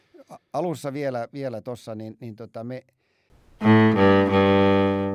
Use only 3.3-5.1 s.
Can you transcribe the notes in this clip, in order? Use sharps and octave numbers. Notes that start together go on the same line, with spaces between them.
A2
G2
G2